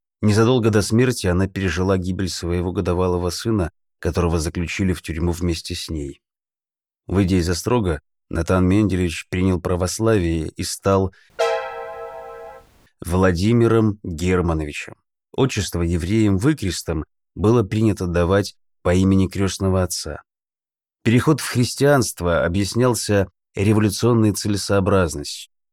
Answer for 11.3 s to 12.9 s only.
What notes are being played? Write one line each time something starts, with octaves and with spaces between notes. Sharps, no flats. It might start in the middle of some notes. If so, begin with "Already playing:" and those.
A#4 C5 E5 G5 G#5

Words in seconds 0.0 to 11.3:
Незадолго до смерти она пережила гибель своего годовалого сына, которого заключили в тюрьму вместе с ней. Выйдя из острога, Натан Менделевич принял православие и стал